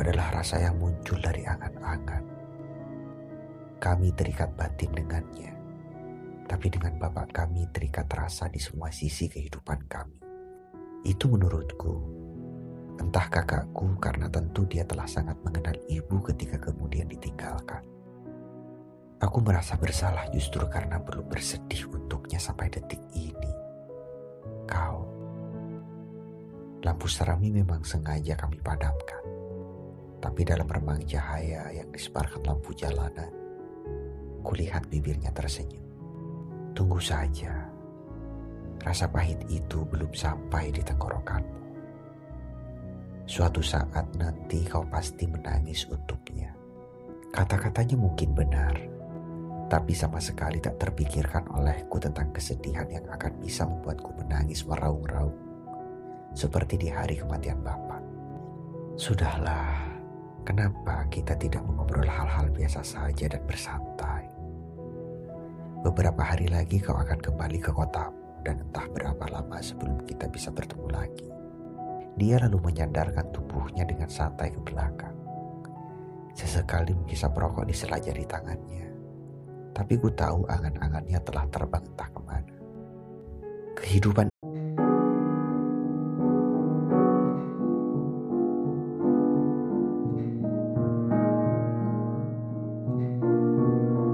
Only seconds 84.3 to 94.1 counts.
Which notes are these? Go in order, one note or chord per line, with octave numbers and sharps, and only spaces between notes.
D#3
F#3 B3 D4 G#4
D#3
F#3 B3 D4 G#4
D#3
F#3 B3 D4 G#4
D#3
F#3 B3 D4 G#4
D3
G#3 B3 D4 F4
D3
G#3 B3 D4 F4
D3
G#3 B3 D4 F4
D3
G#3 B3 D4 F4
A#2
G#3 D#4
A#2
G#3 D#4
A#2
G#3 D#4
A#2
G#3 D#4
B2
A#3 D4 F4
B2
A#3 D4 F4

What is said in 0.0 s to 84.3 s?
adalah rasa yang muncul dari angan-angan. Kami terikat batin dengannya. Tapi dengan bapak kami terikat rasa di semua sisi kehidupan kami. Itu menurutku. Entah kakakku karena tentu dia telah sangat mengenal ibu ketika kemudian ditinggalkan. Aku merasa bersalah justru karena belum bersedih untuknya sampai detik ini kau. Lampu serami memang sengaja kami padamkan. Tapi dalam remang cahaya yang disebarkan lampu jalanan, kulihat bibirnya tersenyum. Tunggu saja, rasa pahit itu belum sampai di tenggorokanmu. Suatu saat nanti kau pasti menangis untuknya. Kata-katanya mungkin benar, tapi sama sekali tak terpikirkan olehku tentang kesedihan yang akan bisa membuatku menangis meraung-raung, seperti di hari kematian Bapak. Sudahlah, kenapa kita tidak mengobrol hal-hal biasa saja dan bersantai? Beberapa hari lagi kau akan kembali ke kotamu dan entah berapa lama sebelum kita bisa bertemu lagi. Dia lalu menyandarkan tubuhnya dengan santai ke belakang. Sesekali menghisap rokok di sela jari tangannya tapi ku tahu angan-angannya telah terbang entah ke mana. Kehidupan